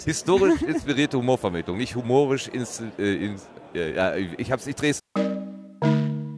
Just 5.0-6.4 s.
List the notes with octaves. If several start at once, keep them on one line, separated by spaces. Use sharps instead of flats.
G3 C4 D#4 A#4 D5
D3 A3 D#4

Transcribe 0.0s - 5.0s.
Historisch inspirierte Humorvermittlung, nicht humorisch ins, äh, ins äh, ja, ich hab's, ich drehe es